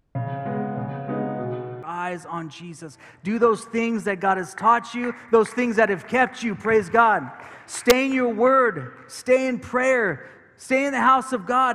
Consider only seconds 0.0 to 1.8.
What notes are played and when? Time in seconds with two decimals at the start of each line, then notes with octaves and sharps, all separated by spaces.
0.15 C#3
0.45 G#3 B3
0.77 C#3
1.07 G#3 B3 D#4
1.38 B2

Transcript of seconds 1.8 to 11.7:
eyes on Jesus. Do those things that God has taught you, those things that have kept you. Praise God. Stay in your word, stay in prayer. Stay in the house of God